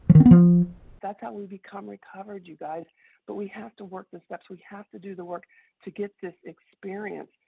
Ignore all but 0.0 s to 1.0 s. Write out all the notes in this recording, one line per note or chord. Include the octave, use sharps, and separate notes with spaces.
F3
D#3
C4
B3
F3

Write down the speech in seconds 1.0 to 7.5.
That's how we become recovered, you guys. But we have to work the steps. We have to do the work to get this experience